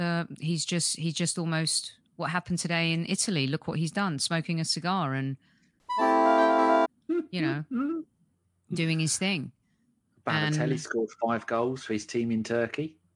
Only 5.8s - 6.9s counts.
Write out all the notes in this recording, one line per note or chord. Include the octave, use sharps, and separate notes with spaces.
B5
A3 C4 E4 G4 A5
F5
G5
F5
E5
F5